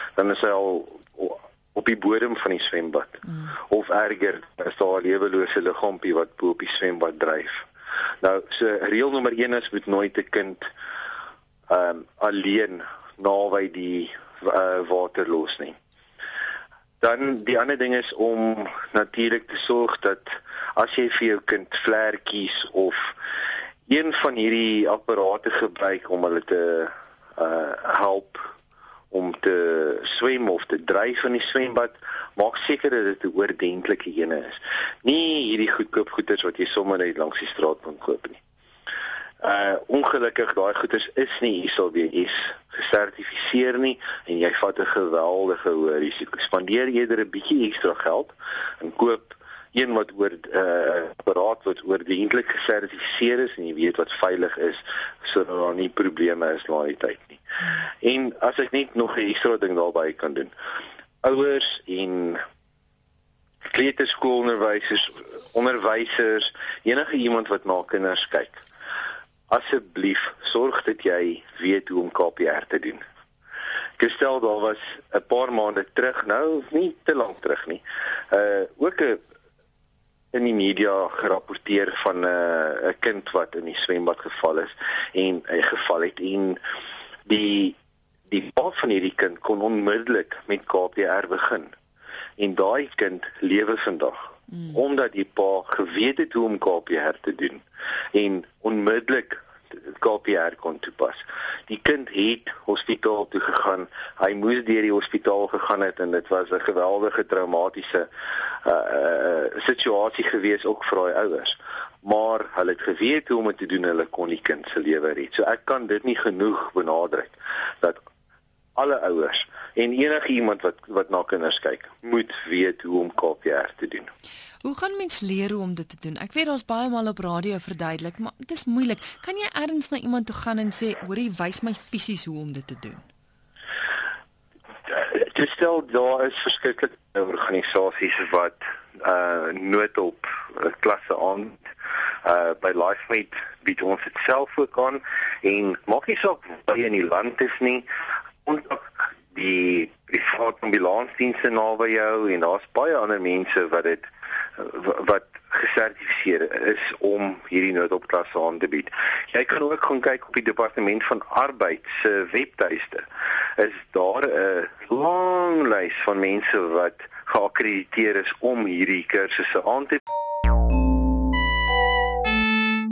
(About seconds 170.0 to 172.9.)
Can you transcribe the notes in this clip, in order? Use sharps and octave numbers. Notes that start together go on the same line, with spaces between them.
D5 A#5
A#1
C4 A5
B5
B4 F#5 G5
A3 A4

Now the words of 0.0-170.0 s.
dan is hy al op die bodem van die swembad. Mm. Of erger, is daar 'n lewelose liggaampie wat bo op die swembad dryf. Nou, so reël nommer 1 is moet nooit 'n kind ehm um, alleen naby die uh, water los nie. Dan die ander ding is om natuurlik te sorg dat as jy vir jou kind vlekkies of een van hierdie apparate gebruik om hulle te uh help om te swem of te dryf in die swembad, maak seker dat dit 'n oordentlike ene is. Nie hierdie goedkoop goeders wat jy sommer net langs die straat kan koop nie. Uh ongelukkig daai goeders is nie hiersal wees gesertifiseer nie en jy vat 'n geweldige hoë risiko. Spandeer eerder 'n bietjie ekstra geld en koop een wat oor uh, apparaat wat oordentlik gesertifiseer is en jy weet wat veilig is sodat daar nie probleme is na die tyd nie. En as ek net nog 'n ekstra ding daarby kan doen. Ouers en kleuterskoolonderwysers, onderwysers, enige iemand wat na kinders kyk asseblief sorg dat jy weet hoe om KPR te doen. Gestel daar was 'n paar maande terug, nou nie te lank terug nie, uh ook 'n in die media gerapporteer van 'n uh, 'n kind wat in die swembad geval is en hy geval het en die die pa van hierdie kind kon onmiddellik met KPR begin. En daai kind lewe vandag mm. omdat die pa geweet het hoe om KPR te doen en onmiddellik KPR kon toepas. Die kind het hospitaal toe gegaan. Hy moes deur die hospitaal gegaan het en dit was 'n geweldige traumatiese uh, uh situasie gewees ook vir daai ouers. Maar hulle het geweet hoe om dit te doen. Hulle kon die kind se lewe red. So ek kan dit nie genoeg benadruk dat alle ouers en enige iemand wat wat na kinders kyk, moet weet hoe om KPR te doen. Hoe gaan mens leer hoe om dit te doen? Ek weet daar's baie maal op radio verduidelik, maar dit is moeilik. Kan jy erns na iemand toe gaan en sê, "Hoorie, wys my fisies hoe om dit te doen?" Dit stel daar is verskeie organisasies wat uh noodhulp uh, klasse aan uh by LifeMate bied ons dit self ook aan en maak nie saak waar jy in die land is nie kontak die private ambulansdienste naby jou en daar's baie ander mense wat dit wat gesertifiseer is om hierdie noodopklasse aan te bied. Jy kan ook gaan kyk op die departement van arbeid se webtuiste. Is daar 'n lang lys van mense wat geakkrediteer is om hierdie kursusse aan te